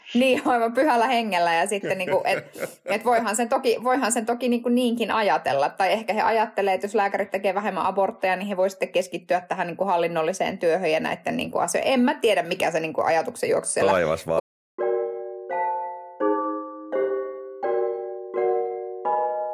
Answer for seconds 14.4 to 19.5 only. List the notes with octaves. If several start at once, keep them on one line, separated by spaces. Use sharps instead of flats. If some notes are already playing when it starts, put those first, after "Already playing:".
F#4 A#4 D5 G5
C5 F5 A5
D#4 G#4 C5
G4 C5 E5
F#4 A#4 D5 G5
F#4 A#4 D5 F#5
B4 D#5 G#5 B5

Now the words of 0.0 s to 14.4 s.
Niin, aivan pyhällä hengellä ja sitten niin kuin, et, et voihan sen toki, voihan sen toki niin kuin niinkin ajatella. Tai ehkä he ajattelee, että jos lääkärit tekee vähemmän abortteja, niin he voisivat sitten keskittyä tähän niin kuin hallinnolliseen työhön ja näiden niin kuin asioihin. En mä tiedä, mikä se niin kuin ajatuksen juoksu siellä